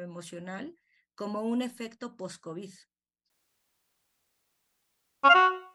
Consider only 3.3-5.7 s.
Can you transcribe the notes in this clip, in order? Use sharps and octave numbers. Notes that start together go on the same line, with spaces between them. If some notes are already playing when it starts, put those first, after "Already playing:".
C#4
F5
F#4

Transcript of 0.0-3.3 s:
emocional como un efecto post-COVID.